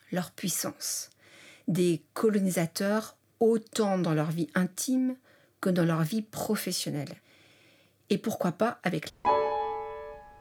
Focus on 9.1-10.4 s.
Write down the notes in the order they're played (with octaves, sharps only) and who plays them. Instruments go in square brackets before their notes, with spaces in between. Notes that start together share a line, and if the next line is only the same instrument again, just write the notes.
[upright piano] A4 D5 G#5 B5